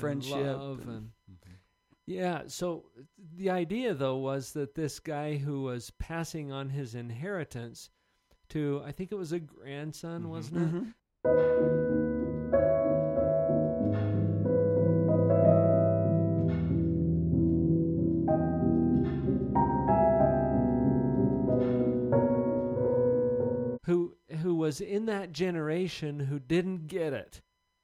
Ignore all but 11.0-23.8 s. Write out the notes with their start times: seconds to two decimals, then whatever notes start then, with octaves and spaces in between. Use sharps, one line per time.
11.25 D#2 B4 D#5
11.57 D#3 A#3 D#4
11.89 D#2
12.21 D#3 A#3 D#4
12.52 D#2 C#5 E5
12.84 D#3 A#3 D#4
13.16 D#2 C#5 E5
13.48 D#3 A#3 D#4
13.80 G#2
14.12 E3 G3
14.45 G#2 B4
14.76 E3 G3 B4
15.08 G#2 B4 D#5
15.30 C#5 E5
15.41 E3 G3 D#5
15.50 C#5 E5
15.73 G#2
16.04 E3 G3
16.36 E2
16.68 B2 G3 C#4 E4
17.01 E2
17.32 B2 G3 C#4 E4
17.65 E2
17.96 B2 G3 C#4 E4
18.28 E2 D#5 G5
18.60 B2 G3 C#4 E4
18.92 C#2
19.24 B2 G3 C#4
19.55 C#2 G5 A#5
19.88 B2 G3 C#4 E5 G#5
20.19 C#2 D#5 G5
20.52 B2 G3 C#4
20.84 C#2
21.16 B2 G3 C#4
21.48 B2 B4 D#5
21.79 A#3 D#4
22.12 B2 A#4 C#5
22.44 A#3 D#4
22.75 B2 B4
22.84 A#4
22.93 B4
23.08 A#3 D#4
23.40 B2 A#4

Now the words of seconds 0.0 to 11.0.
Friendship love, and- and yeah. So the idea, though, was that this guy who was passing on his inheritance to, I think it was a grandson, Mhm. wasn't it? Mhm.